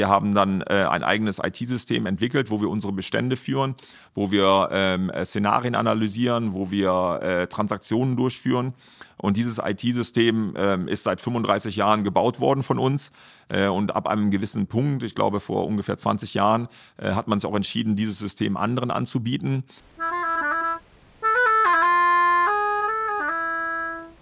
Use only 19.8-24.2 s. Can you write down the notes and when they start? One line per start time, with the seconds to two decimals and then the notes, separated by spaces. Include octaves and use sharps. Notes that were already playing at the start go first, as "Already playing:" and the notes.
20.00 E4
20.12 F4
20.23 E4
20.36 E4
20.42 D4
20.52 E4
20.62 E4
21.24 A4
21.35 B4
21.46 A4
21.65 F4
21.74 E4
21.83 F4
22.47 G#4
22.82 G#4
22.88 A4
23.08 G#4
23.20 D4
23.29 E4